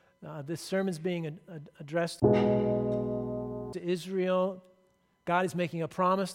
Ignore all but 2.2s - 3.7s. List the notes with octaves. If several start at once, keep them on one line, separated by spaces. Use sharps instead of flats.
B1 B2 G#3